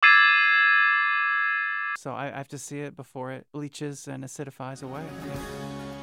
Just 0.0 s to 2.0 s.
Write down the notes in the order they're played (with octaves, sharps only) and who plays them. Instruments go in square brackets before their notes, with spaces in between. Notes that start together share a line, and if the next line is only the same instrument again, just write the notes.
[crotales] D6 E6 G#6 A6 C7 D#7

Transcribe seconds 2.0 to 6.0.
So I, I have to see it before it bleaches and acidifies away.